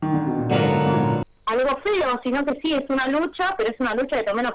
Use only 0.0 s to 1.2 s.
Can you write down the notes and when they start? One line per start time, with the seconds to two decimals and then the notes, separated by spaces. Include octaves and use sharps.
0.02 D#3
0.14 D3
0.27 B2
0.38 A#2
0.50 G#2 D3 F#3 B3 F4 A#4
0.72 B2
0.86 G#2
0.93 A#2